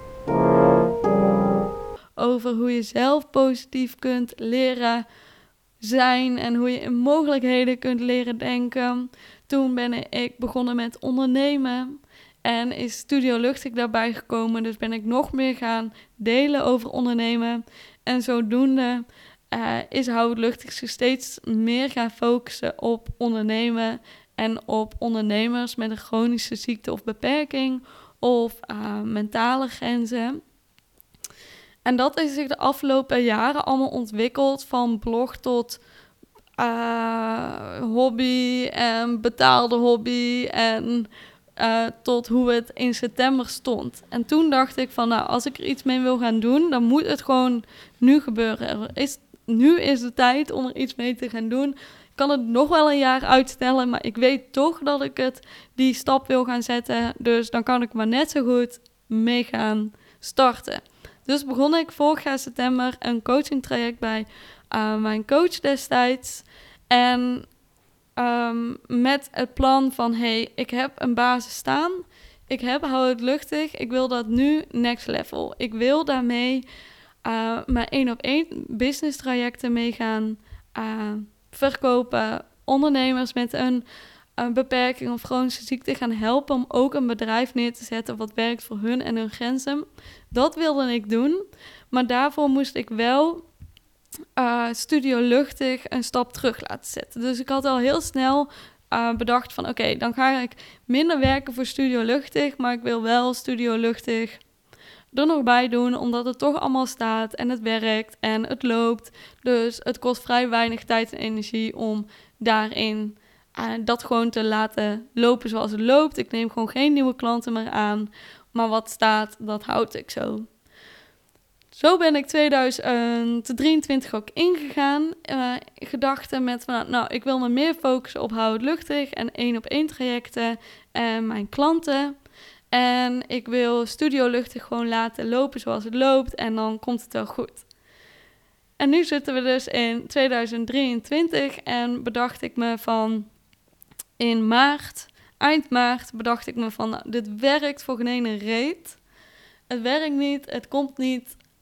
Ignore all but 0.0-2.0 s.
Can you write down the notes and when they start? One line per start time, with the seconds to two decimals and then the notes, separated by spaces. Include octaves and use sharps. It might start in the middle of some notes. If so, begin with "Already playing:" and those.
Already playing: C5
0.27 C#2 C#3 F3 A#3 E4 A#4
1.04 F2 C#3 G3 G#4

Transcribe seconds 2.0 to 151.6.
Over hoe je zelf positief kunt leren zijn en hoe je in mogelijkheden kunt leren denken. Toen ben ik begonnen met ondernemen. En is Studio Luchtig daarbij gekomen. Dus ben ik nog meer gaan delen over ondernemen. En zodoende uh, is Houd Luchtig zich steeds meer gaan focussen op ondernemen. En op ondernemers met een chronische ziekte of beperking. Of uh, mentale grenzen. En dat is zich de afgelopen jaren allemaal ontwikkeld. Van blog tot uh, hobby en betaalde hobby. En uh, tot hoe het in september stond. En toen dacht ik van, nou, als ik er iets mee wil gaan doen, dan moet het gewoon nu gebeuren. is, nu is de tijd om er iets mee te gaan doen. Ik kan het nog wel een jaar uitstellen, maar ik weet toch dat ik het die stap wil gaan zetten. Dus dan kan ik maar net zo goed mee gaan starten. Dus begon ik vorig jaar september een coaching traject bij uh, mijn coach destijds. En um, met het plan van, hey, ik heb een basis staan. Ik heb hou het luchtig. Ik wil dat nu next level. Ik wil daarmee uh, mijn één op één business trajecten mee gaan uh, verkopen. Ondernemers met een, een beperking of chronische ziekte gaan helpen om ook een bedrijf neer te zetten wat werkt voor hun en hun grenzen. Dat wilde ik doen. Maar daarvoor moest ik wel uh, Studio Luchtig een stap terug laten zetten. Dus ik had al heel snel uh, bedacht van oké, dan ga ik minder werken voor Studio Luchtig, maar ik wil wel Studio Luchtig er nog bij doen, omdat het toch allemaal staat en het werkt en het loopt. Dus het kost vrij weinig tijd en energie om daarin dat gewoon te laten lopen zoals het loopt. Ik neem gewoon geen nieuwe klanten meer aan, maar wat staat, dat houd ik zo. Zo ben ik 2023 ook ingegaan. Uh, gedachten met van, nou, ik wil me meer focussen op houd luchtig en één op één trajecten en mijn klanten. En ik wil Studio Luchtig gewoon laten lopen zoals het loopt en dan komt het wel goed. En nu zitten we dus in 2023 en bedacht ik me van in maart, eind maart, bedacht ik me van nou, dit werkt voor geen reet. Het werkt niet, het komt niet,